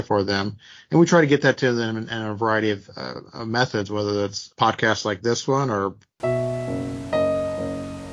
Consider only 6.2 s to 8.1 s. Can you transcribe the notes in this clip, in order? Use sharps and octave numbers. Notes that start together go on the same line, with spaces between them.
B2 E5
F#1
F#1 D#5
F#1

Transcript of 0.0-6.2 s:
for them. And we try to get that to them in, in a variety of, methods, whether it's podcasts like this one or